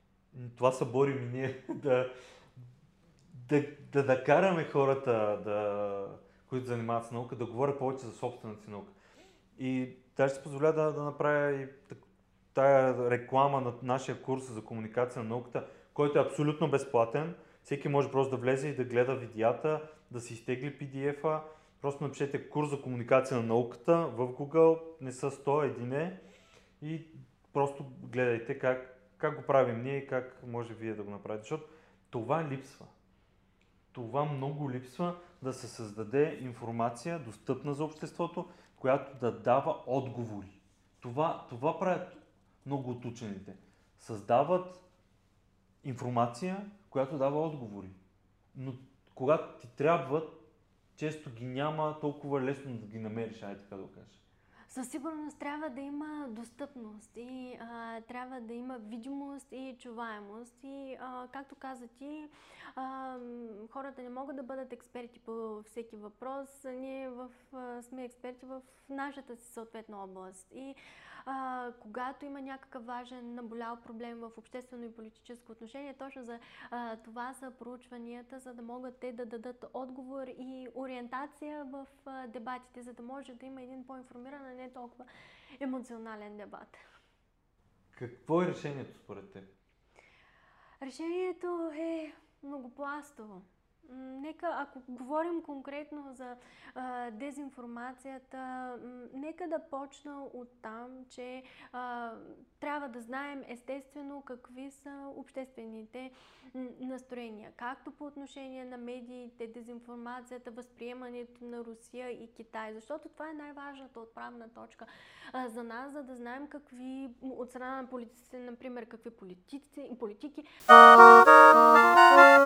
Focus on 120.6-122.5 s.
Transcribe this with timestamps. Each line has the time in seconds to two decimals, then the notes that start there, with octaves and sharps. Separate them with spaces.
120.69 A#3 D#5 F#5
120.98 F#4 A#4
121.26 D#4 A#4 C#5
121.54 A#3
121.75 F5 A5
121.83 F4
121.96 F#5 A#5
122.10 C#4
122.17 F5 A5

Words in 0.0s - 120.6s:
Това се борим и ние да, да, да, да хората, да, които занимават с наука, да говорят повече за собствената си наука. И даже ще позволя да, да направя и тая реклама на нашия курс за комуникация на науката, който е абсолютно безплатен. Всеки може просто да влезе и да гледа видеята, да си изтегли PDF-а. Просто напишете курс за комуникация на науката в Google, не са 100, един е. И просто гледайте как, как го правим ние и как може вие да го направите. Защото това липсва. Това много липсва да се създаде информация, достъпна за обществото, която да дава отговори. Това, това правят много от учените. Създават информация, която дава отговори. Но когато ти трябват, често ги няма толкова лесно да ги намериш, ай така да го кажа. Със сигурност трябва да има достъпност и а, трябва да има видимост и чуваемост. И, а, както каза ти, а, хората не могат да бъдат експерти по всеки въпрос. Ние в, а, сме експерти в нашата си съответна област. И а, когато има някакъв важен наболял проблем в обществено и политическо отношение, точно за а, това са проучванията, за да могат те да дадат отговор и ориентация в а, дебатите, за да може да има един по-информиран, не толкова емоционален дебат. Какво е решението според теб? Решението е многопластово. Нека, ако говорим конкретно за а, дезинформацията, нека да почна от там, че а, трябва да знаем естествено какви са обществените настроения, както по отношение на медиите, дезинформацията, възприемането на Русия и Китай, защото това е най-важната отправна точка а, за нас, за да знаем какви, от страна на политиците, например, какви политици, политики